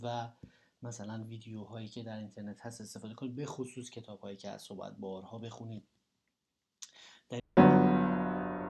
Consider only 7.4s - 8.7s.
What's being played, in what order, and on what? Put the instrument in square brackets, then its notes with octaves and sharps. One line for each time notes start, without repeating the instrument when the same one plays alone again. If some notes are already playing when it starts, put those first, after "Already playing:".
[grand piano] G1 G2 F#3 B3